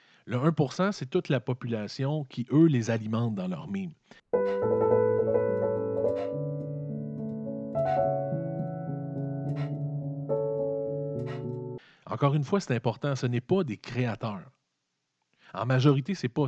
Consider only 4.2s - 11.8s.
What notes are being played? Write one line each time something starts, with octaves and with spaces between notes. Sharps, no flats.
G3 B4
A2 A4
B4
A4
A2 B4
A2 B4
C#5
B4
G3
A4 C#5
C#4
C#5
C#4 B4 D5
D3
D3
A3
A3
C#4
C#3 E5
F#5
C#5 E5
C#3
E3
E3
C#3
C#3
D3
D3
C#4
C#4 A4 C#5
C#4
D3
B2
B2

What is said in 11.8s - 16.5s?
Encore une fois, c'est important, ce n'est pas des créateurs. En majorité, c'est pas.